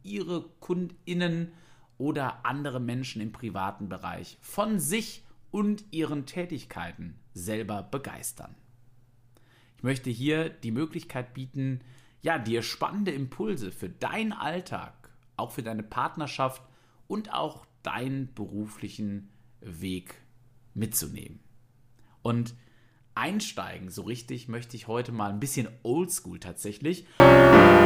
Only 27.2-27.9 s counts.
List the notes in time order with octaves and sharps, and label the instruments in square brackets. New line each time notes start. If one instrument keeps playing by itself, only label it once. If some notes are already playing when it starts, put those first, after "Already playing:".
Already playing: [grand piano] C2 C3 F3 C#4
G2 F3 G#3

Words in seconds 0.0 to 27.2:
ihre Kundinnen oder andere Menschen im privaten Bereich von sich und ihren Tätigkeiten selber begeistern. Ich möchte hier die Möglichkeit bieten, ja, dir spannende Impulse für deinen Alltag, auch für deine Partnerschaft und auch deinen beruflichen Weg mitzunehmen. Und einsteigen, so richtig, möchte ich heute mal ein bisschen oldschool tatsächlich.